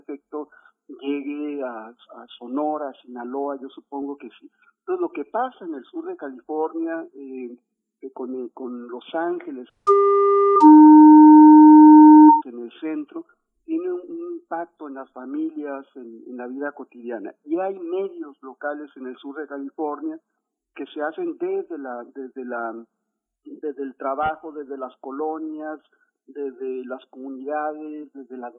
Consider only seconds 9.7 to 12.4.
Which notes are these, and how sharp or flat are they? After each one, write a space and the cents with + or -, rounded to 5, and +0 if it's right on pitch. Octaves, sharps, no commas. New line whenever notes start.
G4 +35
D#4 -30